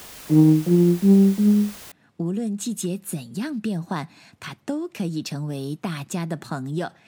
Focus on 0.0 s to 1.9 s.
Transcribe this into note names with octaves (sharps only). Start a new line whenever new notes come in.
D#3
F3
G3
G#3